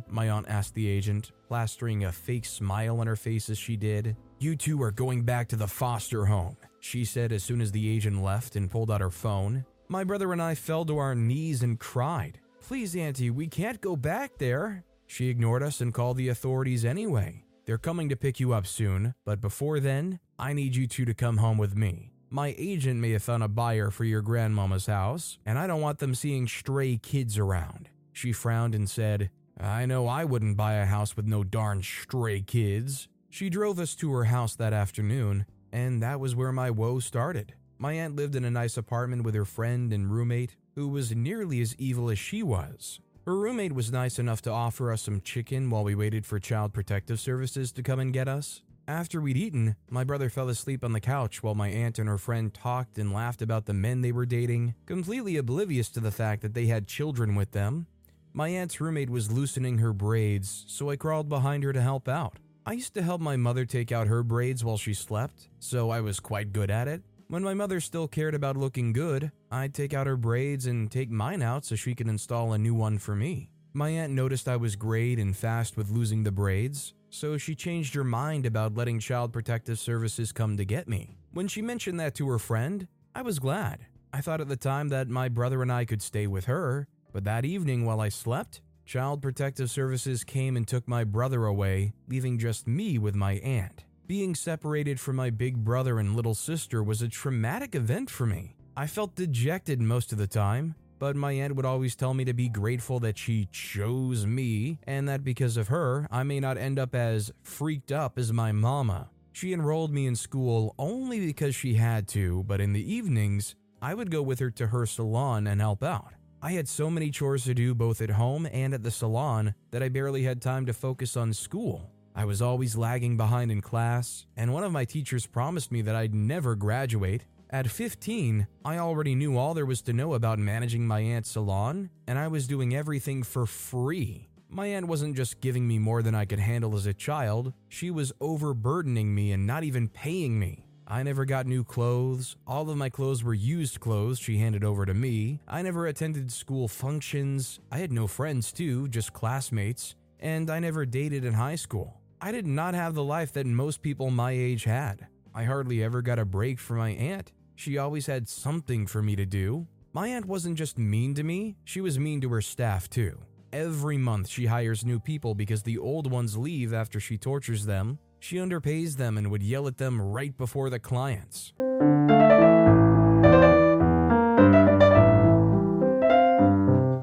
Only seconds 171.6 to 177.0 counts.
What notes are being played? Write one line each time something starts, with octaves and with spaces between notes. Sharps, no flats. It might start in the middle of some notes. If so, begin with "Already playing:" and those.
Already playing: C4
D3
A3 F5
E5
D5
E3 E5
A1
E3
E2 D5
C5
D5
E3
E2
A#3
G2 C5
E5
G2 D5
D5
D5
A1 E5
E3
G3
C4
E5
C4 F5
G2
C3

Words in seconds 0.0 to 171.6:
My aunt asked the agent, plastering a fake smile on her face as she did. You two are going back to the foster home, she said as soon as the agent left and pulled out her phone. My brother and I fell to our knees and cried. Please, Auntie, we can't go back there. She ignored us and called the authorities anyway. They're coming to pick you up soon, but before then, I need you two to come home with me. My agent may have found a buyer for your grandmama's house, and I don't want them seeing stray kids around. She frowned and said, I know I wouldn't buy a house with no darn stray kids. She drove us to her house that afternoon, and that was where my woe started. My aunt lived in a nice apartment with her friend and roommate, who was nearly as evil as she was. Her roommate was nice enough to offer us some chicken while we waited for Child Protective Services to come and get us. After we'd eaten, my brother fell asleep on the couch while my aunt and her friend talked and laughed about the men they were dating, completely oblivious to the fact that they had children with them. My aunt's roommate was loosening her braids, so I crawled behind her to help out. I used to help my mother take out her braids while she slept, so I was quite good at it. When my mother still cared about looking good, I'd take out her braids and take mine out so she could install a new one for me. My aunt noticed I was great and fast with losing the braids, so she changed her mind about letting Child Protective Services come to get me. When she mentioned that to her friend, I was glad. I thought at the time that my brother and I could stay with her, but that evening while I slept, Child Protective Services came and took my brother away, leaving just me with my aunt. Being separated from my big brother and little sister was a traumatic event for me. I felt dejected most of the time, but my aunt would always tell me to be grateful that she chose me and that because of her, I may not end up as freaked up as my mama. She enrolled me in school only because she had to, but in the evenings, I would go with her to her salon and help out. I had so many chores to do both at home and at the salon that I barely had time to focus on school. I was always lagging behind in class, and one of my teachers promised me that I'd never graduate. At 15, I already knew all there was to know about managing my aunt's salon, and I was doing everything for free. My aunt wasn't just giving me more than I could handle as a child, she was overburdening me and not even paying me. I never got new clothes. All of my clothes were used clothes she handed over to me. I never attended school functions. I had no friends, too, just classmates. And I never dated in high school. I did not have the life that most people my age had. I hardly ever got a break from my aunt. She always had something for me to do. My aunt wasn't just mean to me, she was mean to her staff too. Every month she hires new people because the old ones leave after she tortures them. She underpays them and would yell at them right before the clients.